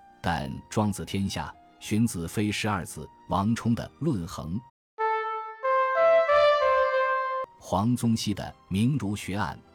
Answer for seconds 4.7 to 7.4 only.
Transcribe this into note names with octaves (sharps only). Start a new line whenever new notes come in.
A4
C5
E5
D5
C5
C5